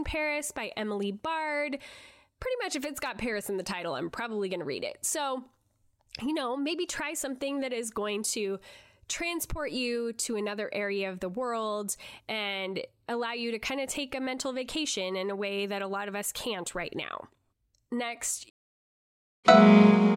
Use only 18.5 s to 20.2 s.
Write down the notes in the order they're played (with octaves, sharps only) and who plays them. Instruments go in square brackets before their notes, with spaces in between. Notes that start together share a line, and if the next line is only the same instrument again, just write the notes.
[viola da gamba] F#3 G#3 A#3 [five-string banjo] B4 E5 F#5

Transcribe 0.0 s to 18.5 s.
Paris by Emily Bard. Pretty much, if it's got Paris in the title, I'm probably going to read it. So, you know, maybe try something that is going to transport you to another area of the world and allow you to kind of take a mental vacation in a way that a lot of us can't right now. Next,